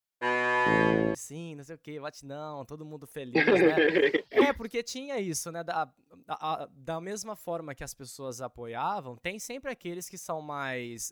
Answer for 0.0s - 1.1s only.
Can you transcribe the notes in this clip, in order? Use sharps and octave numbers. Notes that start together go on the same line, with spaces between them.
B2
A1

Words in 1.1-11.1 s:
sim, não sei o que, vote não, todo mundo feliz, né? é, porque tinha isso, né, da, a, da mesma forma que as pessoas apoiavam, tem sempre aqueles que são mais...